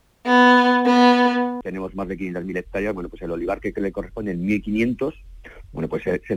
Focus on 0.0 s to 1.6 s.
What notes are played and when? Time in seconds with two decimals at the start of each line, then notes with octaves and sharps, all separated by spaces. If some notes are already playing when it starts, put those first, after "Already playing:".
0.26 B3
0.86 B3